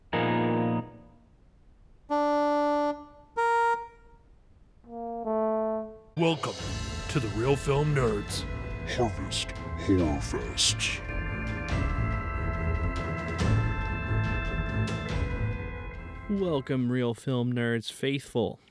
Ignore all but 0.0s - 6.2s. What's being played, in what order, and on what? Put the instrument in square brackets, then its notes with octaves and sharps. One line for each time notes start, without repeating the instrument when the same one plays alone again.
[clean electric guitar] A#2 F3 A#3 B3 D#4 G#4
[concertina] D4
A#4
[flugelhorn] A#3
A3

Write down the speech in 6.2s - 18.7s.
Welcome to the Real Film Nerds. Harvest Horror Fest. Welcome, Real Film Nerds faithful.